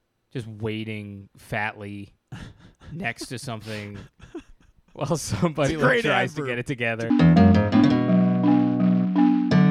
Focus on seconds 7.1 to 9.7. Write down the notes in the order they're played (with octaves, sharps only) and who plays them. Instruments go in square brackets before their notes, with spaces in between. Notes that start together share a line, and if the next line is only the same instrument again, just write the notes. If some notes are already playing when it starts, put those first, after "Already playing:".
Already playing: [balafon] B3 D4
[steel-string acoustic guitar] E2
[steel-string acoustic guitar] F#2 [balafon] G#3
[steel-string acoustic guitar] G#2
[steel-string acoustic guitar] A2 [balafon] B3 D4
[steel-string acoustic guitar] C#3
B2
[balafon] F#3
B3 D4
F#3
B3 D4
[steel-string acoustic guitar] D3 [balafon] F#3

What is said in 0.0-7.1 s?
just waiting fatly next to something while somebody like, tries to get it It's a together.